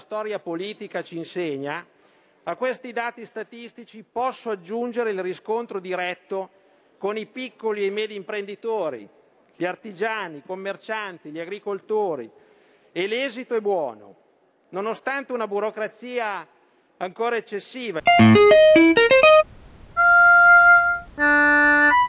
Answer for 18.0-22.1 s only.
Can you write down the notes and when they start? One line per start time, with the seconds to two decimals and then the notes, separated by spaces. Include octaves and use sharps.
18.07 F5
18.19 A2
18.35 G#4
18.51 D#5
18.76 E4
18.97 A#4
19.11 C5
19.23 D#5
19.98 F5
21.19 D4
21.91 B5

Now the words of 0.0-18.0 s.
storia politica ci insegna, a questi dati statistici posso aggiungere il riscontro diretto con i piccoli e medi imprenditori, gli artigiani, i commercianti, gli agricoltori e l'esito è buono. Nonostante una burocrazia ancora eccessiva